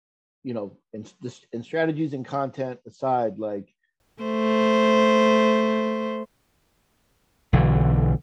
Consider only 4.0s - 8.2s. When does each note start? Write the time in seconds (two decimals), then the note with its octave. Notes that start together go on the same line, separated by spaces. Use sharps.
4.23 A3 C5
7.53 B1 D3 E3